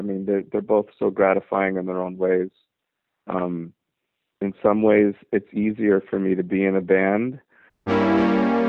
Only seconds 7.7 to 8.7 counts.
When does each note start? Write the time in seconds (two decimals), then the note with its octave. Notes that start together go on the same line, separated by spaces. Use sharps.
7.86 G2 G3 A#3 C#4 E4
8.17 G3 A#3 C#4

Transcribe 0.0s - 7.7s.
I mean, they're they're both so gratifying in their own ways. Um, in some ways, it's easier for me to be in a band